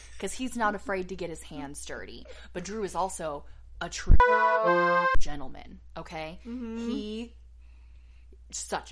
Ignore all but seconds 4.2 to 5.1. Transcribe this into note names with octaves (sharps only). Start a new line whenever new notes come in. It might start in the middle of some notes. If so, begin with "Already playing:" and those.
Already playing: B4
A3
F3 C5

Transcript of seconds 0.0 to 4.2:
Because he's not afraid to get his hands dirty. But Drew is also a true